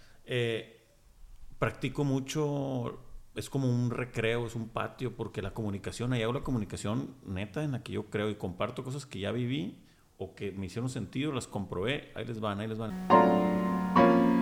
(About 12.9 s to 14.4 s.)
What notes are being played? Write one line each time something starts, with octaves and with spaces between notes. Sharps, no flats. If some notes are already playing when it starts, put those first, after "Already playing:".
Already playing: F#3
F#3 A3 D4 F4 A#5 C6
F3 A#3 C#4 B5 C#6